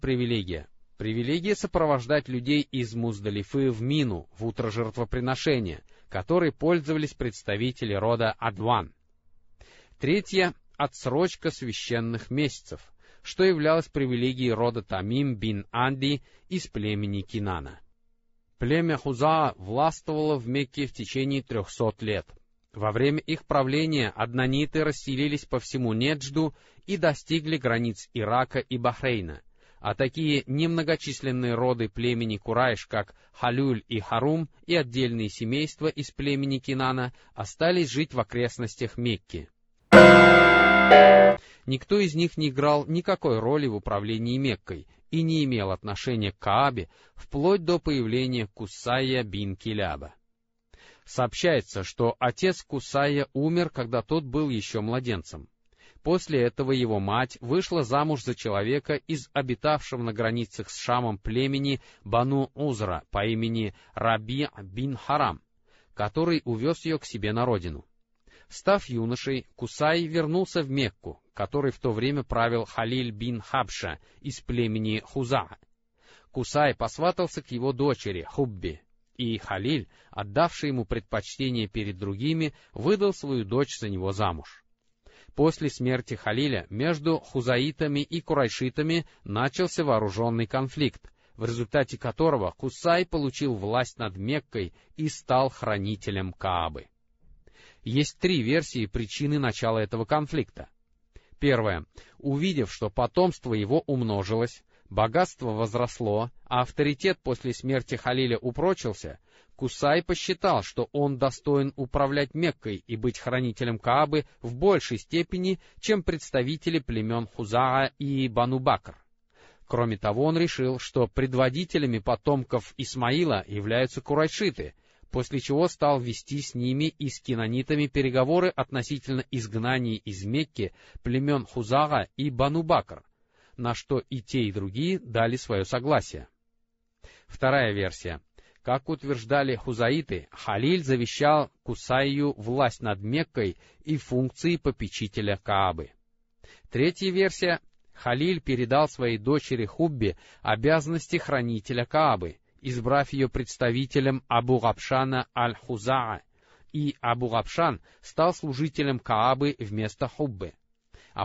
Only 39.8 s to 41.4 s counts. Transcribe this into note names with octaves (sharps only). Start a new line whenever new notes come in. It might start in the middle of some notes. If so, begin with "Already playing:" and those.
C2 F3 B4 C5 D#5 F5 F#6
G#4 B4 D5 D#5 F#5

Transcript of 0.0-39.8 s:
привилегия— привилегия сопровождать людей из Муздалифы в Мину в утро жертвоприношения, которой пользовались представители рода Адван. Третья— отсрочка священных месяцев, что являлось привилегией рода Тамим бин Анди из племени Кинана. Племя Хуза властвовало в Мекке в течение трехсот лет. Во время их правления аднаниты расселились по всему Неджду и достигли границ Ирака и Бахрейна, а такие немногочисленные роды племени Курайш, как Халюль и Харум, и отдельные семейства из племени Кинана остались жить в окрестностях Мекки.